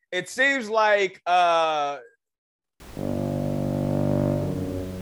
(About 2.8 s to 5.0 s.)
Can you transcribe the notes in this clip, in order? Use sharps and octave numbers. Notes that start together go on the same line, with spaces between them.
G1
F#2